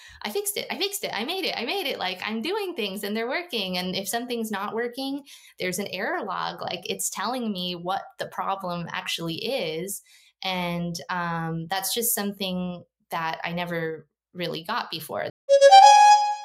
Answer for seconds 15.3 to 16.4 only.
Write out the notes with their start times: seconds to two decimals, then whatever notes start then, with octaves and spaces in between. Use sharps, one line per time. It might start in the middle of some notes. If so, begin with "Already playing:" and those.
15.49 C#5
15.60 C#5
15.71 G5
15.82 G#5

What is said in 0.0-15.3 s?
I fixed it. I fixed it. I made it. I made it. Like I'm doing things and they're working. And if something's not working, there's an error log. Like it's telling me what the problem actually is. And um, that's just something that I never really got before.